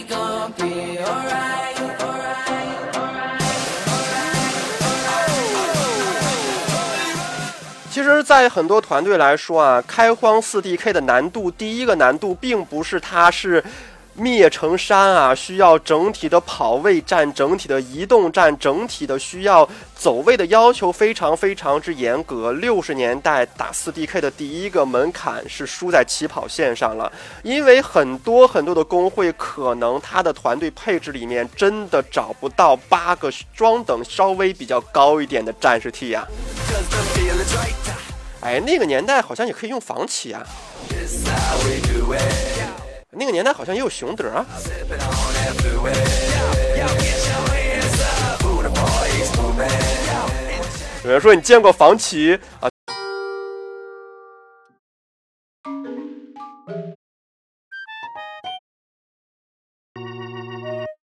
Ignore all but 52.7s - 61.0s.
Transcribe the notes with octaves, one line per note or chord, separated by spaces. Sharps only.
G4 A#4 B5
C#4 D#5 A#5 D6
B3 C4 G#4 A#4 B4
C4 D4
G#5 D6
E3 F3 G4 G#4 E5
G6
A5
A#5
D#5 G#5
F#5 D7 G7
A#2 F#4 A#5
D#5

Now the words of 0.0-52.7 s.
其实，在很多团队来说啊，开荒四 DK 的难度，第一个难度并不是它是。灭城山啊，需要整体的跑位战、整体的移动战、整体的需要走位的要求非常非常之严格。六十年代打四 DK 的第一个门槛是输在起跑线上了，因为很多很多的工会可能他的团队配置里面真的找不到八个装等稍微比较高一点的战士 T 呀。哎，那个年代好像也可以用房企啊。那个年代好像也有熊德啊。有人说你见过房琪啊？